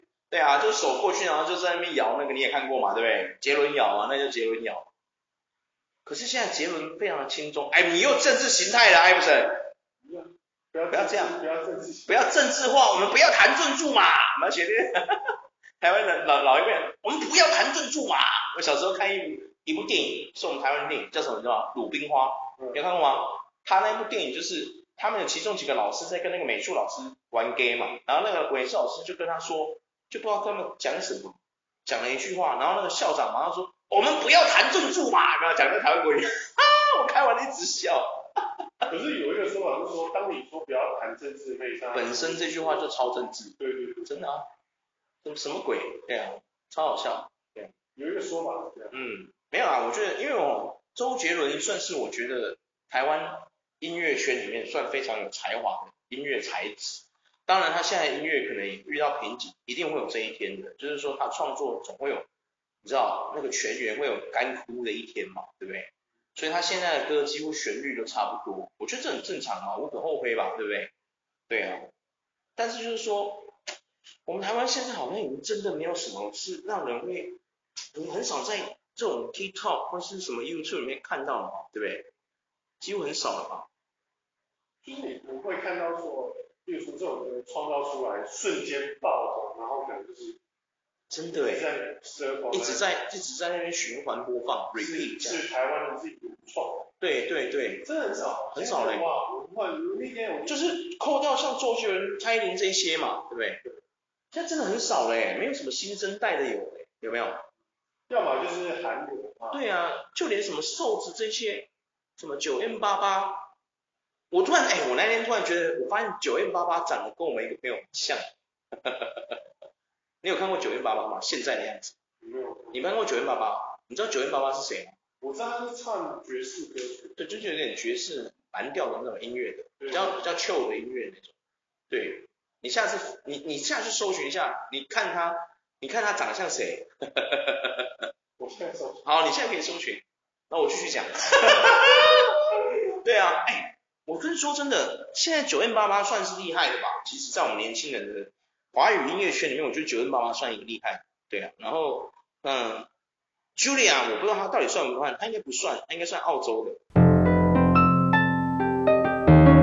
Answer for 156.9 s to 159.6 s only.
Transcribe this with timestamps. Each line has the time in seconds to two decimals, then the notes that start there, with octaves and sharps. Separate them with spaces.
156.96 F1
157.26 B4
157.55 C4
157.75 E6
158.13 A5
158.60 G4
158.87 D#5
159.04 G4
159.27 D#2
159.46 C#4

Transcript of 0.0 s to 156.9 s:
对啊，就手过去，然后就在那边摇那个，你也看过嘛，对不对？杰伦摇啊，那就杰伦摇。可是现在杰伦非常的轻松，哎，你又政治形态了，艾弗森。不要不要这样，不要政治，不要政治化，我们不要谈政治嘛。我们学的台湾人老老一辈人，我们不要谈政治嘛。我小时候看一部一部电影，是我们台湾电影，叫什么？你知道吗？鲁冰花，你有看过吗？他那部电影就是他们有其中几个老师在跟那个美术老师玩 game 嘛，然后那个美术老师就跟他说。就不知道他们讲什么，讲了一句话，然后那个校长马上说：“我们不要谈政治嘛。”然后讲那台湾国语，哈，我开完一直笑。可是有一个说法是说，当你说不要谈政治，本身这句话就超政治。对对对，真的啊，什么鬼？对啊，超好笑。对，有一个说法是这样。嗯，没有啊，我觉得因为我，周杰伦算是我觉得台湾音乐圈里面算非常有才华的音乐才子。当然，他现在音乐可能也遇到瓶颈，一定会有这一天的。就是说，他创作总会有，你知道，那个全员会有干枯的一天嘛，对不对？所以他现在的歌几乎旋律都差不多，我觉得这很正常嘛，无可厚非吧，对不对？对啊。但是就是说，我们台湾现在好像已经真的没有什么是让人会，你很少在这种 TikTok 或是什么 YouTube 里面看到了嘛，对不对？几乎很少了吧？就是你不会看到说。比如说这种歌创造出来瞬间爆红，然后可能就是真的哎，一直在一直在那边循环播放，repeat 是台湾人自己原创，对对对，真的很少很少嘞，就是扣掉像周杰伦、蔡依林这些嘛，对不对？现在真的很少嘞，没有什么新生代的有嘞，有没有？要么就是韩国啊，对啊，就连什么瘦子这些，什么九 M 八八。我突然哎，我那天突然觉得，我发现九 M 八八长得跟我们一个朋友很像。你有看过九 M 八八吗？现在的样子。没有。你看过九 M 八八？你知道九 M 八八是谁吗？我知道他是唱爵士歌曲。对，就是有点爵士蓝调的那种音乐的，比较比较 chill 的音乐那种。对。你下次你你下去搜寻一下，你看他，你看他长得像谁？我现在搜。好，你现在可以搜寻。那我继续讲。对啊，哎，我跟你说真的，现在 9m88 算是厉害的吧？其实，在我们年轻人的 华语音乐圈里面，我觉得 9m88 算一个厉害。对啊，然后嗯，Julia，我不知道他到底算不算，他应该不算，他应该算澳洲的。